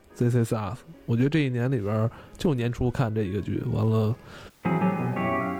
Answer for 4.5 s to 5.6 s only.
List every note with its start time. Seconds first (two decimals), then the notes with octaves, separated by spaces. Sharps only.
4.65 A2 E3 F#3 C4 G#4
4.81 F#3 G4 A4 G#5
4.99 B2
5.16 F#2 E4 G4 C#5
5.41 F5